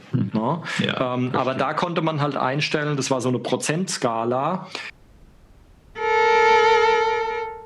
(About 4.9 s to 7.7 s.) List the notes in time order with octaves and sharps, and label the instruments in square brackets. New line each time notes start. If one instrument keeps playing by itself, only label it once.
[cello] A4 A#4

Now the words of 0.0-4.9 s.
Hm. Ne? Ja, ähm, aber da konnte man halt einstellen, das war so eine Prozentskala,